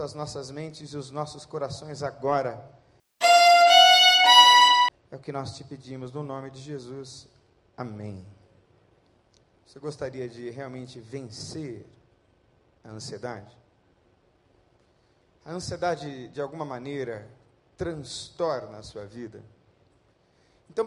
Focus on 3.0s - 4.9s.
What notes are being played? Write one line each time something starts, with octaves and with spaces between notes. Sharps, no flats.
F5
F#5
B5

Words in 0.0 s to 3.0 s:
as nossas mentes e os nossos corações agora.